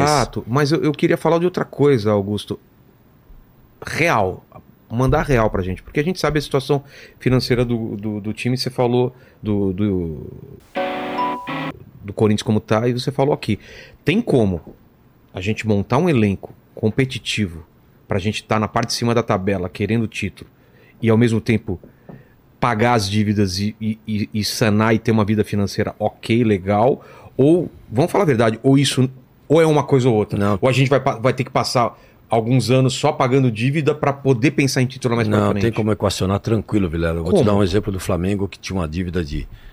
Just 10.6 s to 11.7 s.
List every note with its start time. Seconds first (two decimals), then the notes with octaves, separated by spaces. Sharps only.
10.76 B3 D4 F#4 C#5 F#5
11.15 G5 B5
11.49 D#3 C4 C#4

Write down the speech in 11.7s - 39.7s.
do Corinthians como tá, e você falou aqui. Tem como a gente montar um elenco competitivo pra gente estar na parte de cima da tabela querendo o título e ao mesmo tempo pagar as dívidas e, e- e- sanar e ter uma vida financeira ok, legal? Ou, vamos falar a verdade, ou isso ou é uma coisa ou outra? Não. Ou a gente vai, vai ter que passar alguns anos só pagando dívida pra poder pensar em título mais Não, tem como equacionar tranquilo, Vilela. Eu vou Como? te dar um exemplo do Flamengo que tinha uma dívida de.